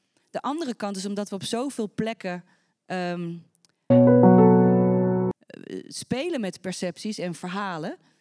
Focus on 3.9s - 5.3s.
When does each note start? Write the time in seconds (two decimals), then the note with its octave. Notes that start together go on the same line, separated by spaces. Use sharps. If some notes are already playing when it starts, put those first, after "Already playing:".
Already playing: B2 C#5
4.07 B4
4.23 F#3
4.38 A4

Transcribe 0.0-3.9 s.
de andere kant is omdat we op zoveel plekken ehm,